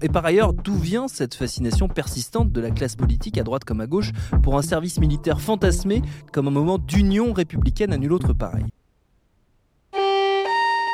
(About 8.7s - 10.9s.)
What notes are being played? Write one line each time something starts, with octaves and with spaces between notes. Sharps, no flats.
G4
A#5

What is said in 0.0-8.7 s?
Et par ailleurs, d'où vient cette fascination persistante de la classe politique à droite comme à gauche pour un service militaire fantasmé comme un moment d'union républicaine à nul autre pareil?